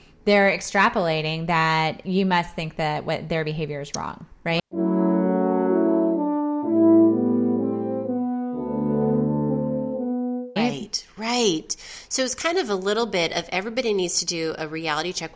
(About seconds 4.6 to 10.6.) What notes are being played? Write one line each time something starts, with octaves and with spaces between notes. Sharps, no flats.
F#2 F#3 A3 E4
F#4
E4
D4
A2 G3 E4
B3
C4
B3
D2 D3 A3
C4
B3